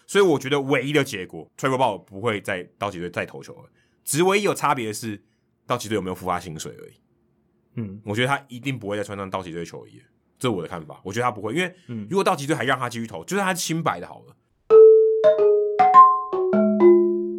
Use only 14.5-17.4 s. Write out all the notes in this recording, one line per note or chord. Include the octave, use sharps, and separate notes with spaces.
A4
D#5
G#4
F#5
C6
F#4
G#3
F4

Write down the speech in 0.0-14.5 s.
所以我觉得唯一的结果，Trevor Bauer 不会在道奇队再投球了。只唯一有差别的是，道奇队有没有付他薪水而已。嗯，我觉得他一定不会再穿上道奇队球衣，这是我的看法。我觉得他不会，因为如果道奇队还让他继续投，就算他清白的好了，